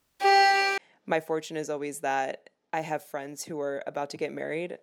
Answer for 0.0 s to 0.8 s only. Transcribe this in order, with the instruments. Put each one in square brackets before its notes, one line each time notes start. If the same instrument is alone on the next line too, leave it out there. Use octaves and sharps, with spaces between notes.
[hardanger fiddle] G4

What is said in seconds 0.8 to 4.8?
my fortune is always that I have friends who are about to get married.